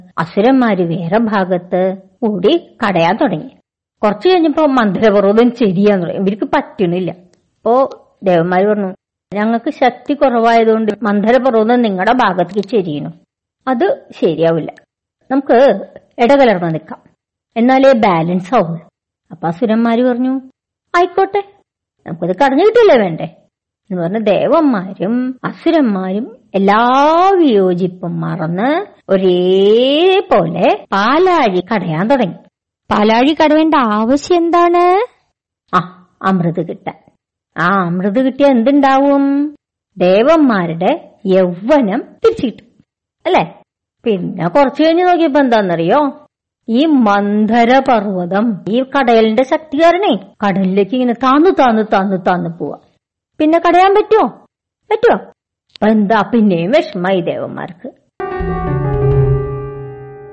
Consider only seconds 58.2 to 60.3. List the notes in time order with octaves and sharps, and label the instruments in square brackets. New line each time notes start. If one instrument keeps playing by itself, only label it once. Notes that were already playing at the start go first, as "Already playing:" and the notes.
Already playing: [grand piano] F#4 G4
F#4
[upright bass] E3
[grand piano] G4
[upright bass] C#3 [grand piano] D4
[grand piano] G#4
[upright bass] C3
[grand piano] G4
[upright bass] C3